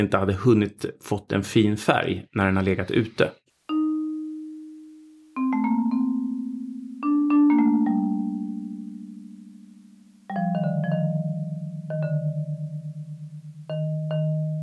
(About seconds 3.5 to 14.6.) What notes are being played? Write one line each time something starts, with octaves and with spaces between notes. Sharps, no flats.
D#4
C4
A3
A#3
C4
D4
D4
A#3
A3
G3
G3
F3
D#3
D3
F3
D#3
D#3
D3
D#3
D#3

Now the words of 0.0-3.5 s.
inte hade hunnit fått en fin färg när den har legat ute.